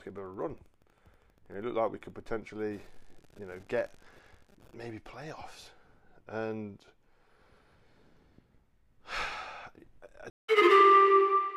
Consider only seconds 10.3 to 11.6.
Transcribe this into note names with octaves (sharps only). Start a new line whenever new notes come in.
A4
G#4
F4
G4